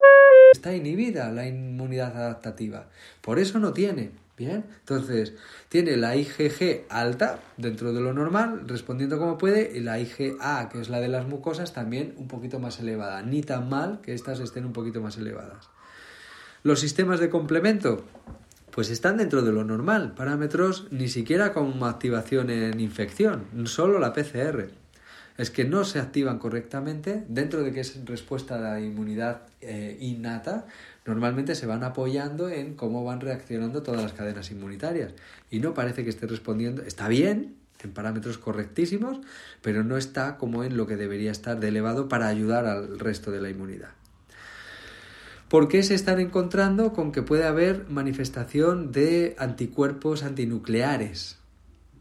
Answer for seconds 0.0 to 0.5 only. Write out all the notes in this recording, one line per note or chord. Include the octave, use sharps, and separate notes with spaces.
C#5
C5